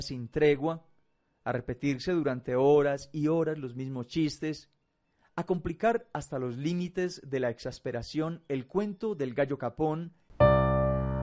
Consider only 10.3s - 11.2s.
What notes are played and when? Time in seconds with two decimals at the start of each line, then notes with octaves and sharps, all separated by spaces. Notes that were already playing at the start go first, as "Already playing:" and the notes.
10.40 C2 D5